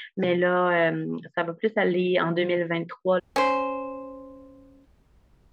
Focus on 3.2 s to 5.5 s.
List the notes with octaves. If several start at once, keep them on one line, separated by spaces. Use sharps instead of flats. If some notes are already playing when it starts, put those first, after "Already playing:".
C#4 C5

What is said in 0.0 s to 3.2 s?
mais là, euh, ça va plus aller en 2023.